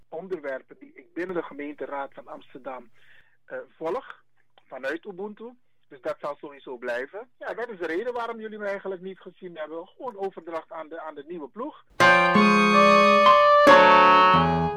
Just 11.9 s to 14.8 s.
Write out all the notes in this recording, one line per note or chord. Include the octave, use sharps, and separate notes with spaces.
F3 C#5 G5
G#3 C#6 D#6
D5
C6
F#3 A3 D4 C5 C#5 A#5
E2 G#4